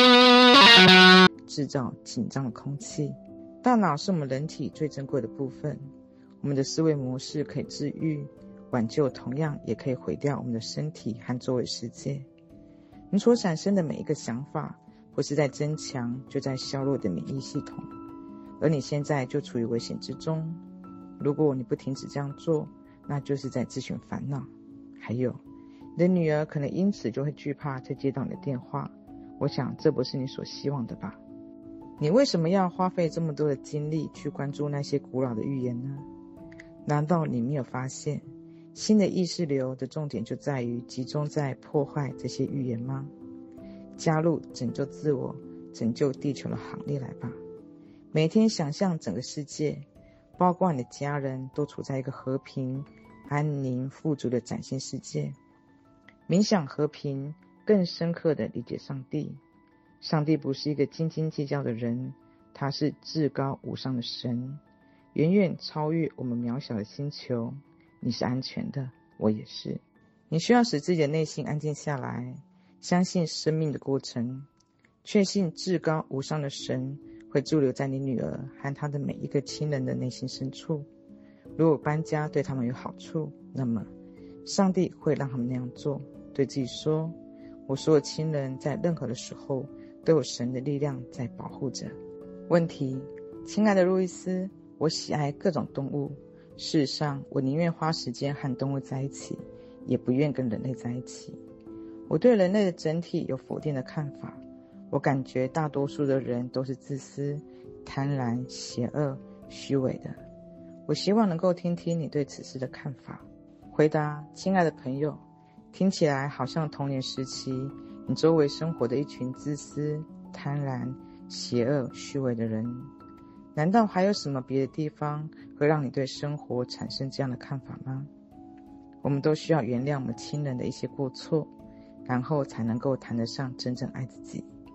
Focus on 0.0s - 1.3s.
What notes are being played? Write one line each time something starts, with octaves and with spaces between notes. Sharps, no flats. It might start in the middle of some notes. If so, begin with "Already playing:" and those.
Already playing: B3
C#4
G3
A#3
F#3
F#3